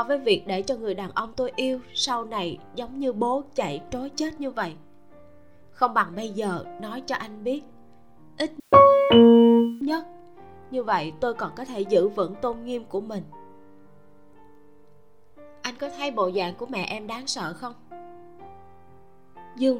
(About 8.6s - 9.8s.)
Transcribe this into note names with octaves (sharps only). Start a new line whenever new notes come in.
C#5 C#6
A#3 F#7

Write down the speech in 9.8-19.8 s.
nhất, như vậy tôi còn có thể giữ vững tôn nghiêm của mình anh có thấy bộ dạng của mẹ em đáng sợ không? Dương